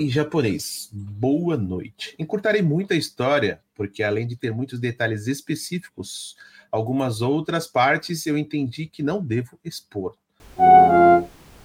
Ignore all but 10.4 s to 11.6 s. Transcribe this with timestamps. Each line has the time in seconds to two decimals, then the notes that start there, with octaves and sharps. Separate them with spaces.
10.59 F2 C#3 G#3 F#4 F#5
10.89 F4 F5